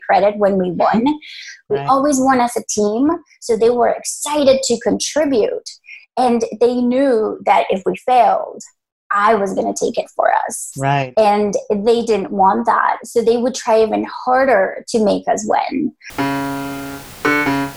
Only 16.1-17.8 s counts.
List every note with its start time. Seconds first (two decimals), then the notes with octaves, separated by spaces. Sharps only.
16.18 C#3
17.25 D3
17.46 C#3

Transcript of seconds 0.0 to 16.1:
credit when we won. Right. We always won as a team, so they were excited to contribute. And they knew that if we failed, I was going to take it for us. Right. And they didn't want that. So they would try even harder to make us win.